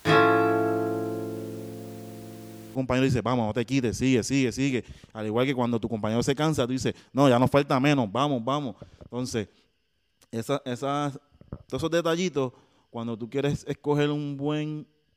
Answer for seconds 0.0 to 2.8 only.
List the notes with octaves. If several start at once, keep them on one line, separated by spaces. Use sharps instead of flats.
A2 F3 C#4 E5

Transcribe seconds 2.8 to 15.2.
compañero y dice, vamos, no te quites, sigue, sigue, sigue. Al igual que cuando tu compañero se cansa, tú dices, no, ya nos falta menos, vamos, vamos. Entonces, esa, esas, todos esos detallitos, cuando tú quieres escoger un buen